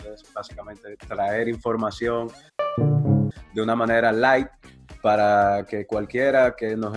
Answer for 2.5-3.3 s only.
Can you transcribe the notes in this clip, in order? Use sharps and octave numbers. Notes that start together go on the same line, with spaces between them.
D5
A#2 D3
G#2 C#3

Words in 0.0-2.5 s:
es básicamente traer información